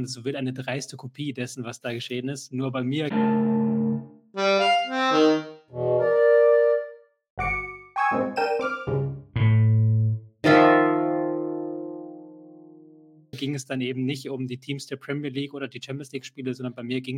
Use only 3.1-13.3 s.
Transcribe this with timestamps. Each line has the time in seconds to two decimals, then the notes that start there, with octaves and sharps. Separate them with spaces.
3.11 G#2 C#3 A3 D4 A#4 A5
4.36 G3
4.59 F5
4.86 C4
5.12 D#3
5.71 E2 B2
5.99 A#4 D5
7.38 G1 F#4 D6 C#7
7.96 G5 G#5 C#6 D#6 E6 G#6
8.11 G2 A#2 G#3 C4
8.36 D4 A#4 G5 D#7 E7
8.59 C4 D6 F6
8.87 C#2 G2 C#3 G#3
9.36 A2
10.44 D#3 F3 F4 E5